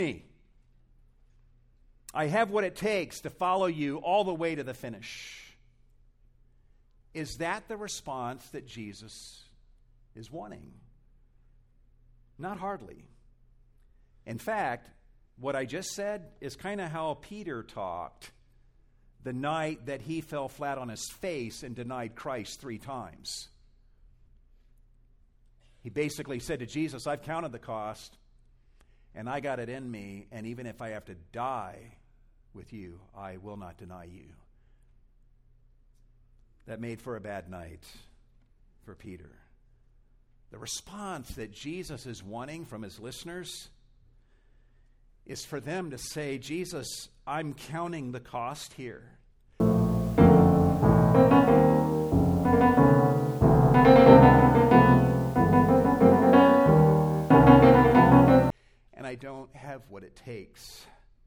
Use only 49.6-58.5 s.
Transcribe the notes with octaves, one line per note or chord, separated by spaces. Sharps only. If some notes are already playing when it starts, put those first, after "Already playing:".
Already playing: A#1 A2 F3 A3
F#1 F2 D3 F3 A3 A#3
B1 A2 E3
A#3 C4
B3 C#4
D#2 D#3 G3 A#3 C4
F#1 F2 C#3
B3
A#3
B3
D2 C3 D#3 B3 C#4
E1 D2 C3 E3
B3
A#3 C4
A#3 C4
C#2 C3 D#3 G3 A#3 C4
B3
B3
A#3
C#2 C3 F3 A3 B3
G1 G2 E3 G#3 B3
B3
A#3 C4
B3 C#4
F#2 C#3 F#3 A3 A#3 C4
B3
A#3 C4
B3 C#4
D#2 D#3 G3
C2 C3 D#3 B3 C#4
B3 C#4
A#3 C4
B3
A#3
C#2 C3 F3 G#3 B3
B3 C#4
C4 D4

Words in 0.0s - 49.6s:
me. I have what it takes to follow you all the way to the finish. Is that the response that Jesus is wanting? Not hardly. In fact, what I just said is kind of how Peter talked the night that he fell flat on his face and denied Christ three times. He basically said to Jesus, I've counted the cost and I got it in me, and even if I have to die with you, I will not deny you. That made for a bad night for Peter. The response that Jesus is wanting from his listeners is for them to say, Jesus, I'm counting the cost here,